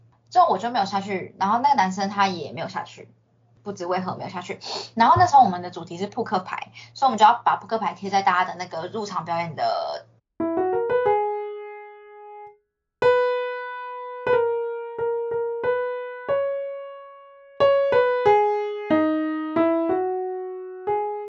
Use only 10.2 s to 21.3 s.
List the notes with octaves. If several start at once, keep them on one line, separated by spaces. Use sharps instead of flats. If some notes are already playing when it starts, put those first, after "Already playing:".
E4
F#4
A#4
B4
G#4
B4
B4
A#4
A#4
A#4
B4
C#5
C#5
B4
G#4
D#4
E4
F#4
G#4